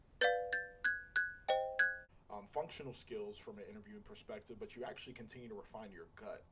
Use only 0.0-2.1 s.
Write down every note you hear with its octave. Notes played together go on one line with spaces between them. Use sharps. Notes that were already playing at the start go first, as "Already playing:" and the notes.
B4 D5 F5 G6 A6
G6 A6
F#6 G#6
F#6 G#6
C5 D#5 G5
F#6 G#6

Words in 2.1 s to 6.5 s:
um, functional skills from an interviewing perspective, but you actually continue to refine your gut.